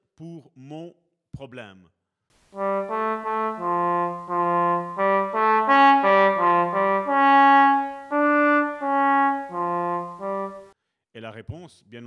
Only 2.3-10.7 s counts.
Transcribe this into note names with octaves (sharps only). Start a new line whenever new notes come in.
G3
A3
A3
F3
F3
G3
A3
C#4
G3
F3
G3
C#4
D4
C#4
F3
G3